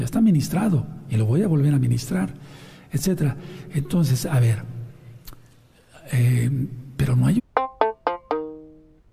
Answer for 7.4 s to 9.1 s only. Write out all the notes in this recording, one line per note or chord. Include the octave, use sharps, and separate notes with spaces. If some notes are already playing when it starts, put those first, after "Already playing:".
C4
A3
F3
D#3